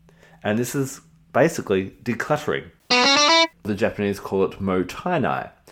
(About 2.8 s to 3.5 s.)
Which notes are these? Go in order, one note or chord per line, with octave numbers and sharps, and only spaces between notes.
B3
C#4
D4
E4